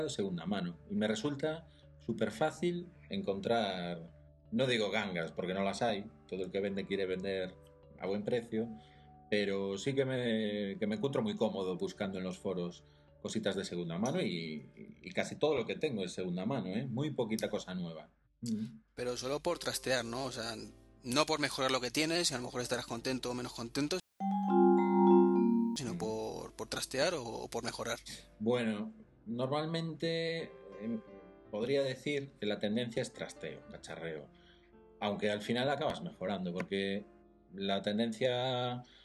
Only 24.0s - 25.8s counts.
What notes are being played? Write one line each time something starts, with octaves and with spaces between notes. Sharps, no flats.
G3 G5
G#5
G5
C4 F4
G3 A#5
C4 F4
A#3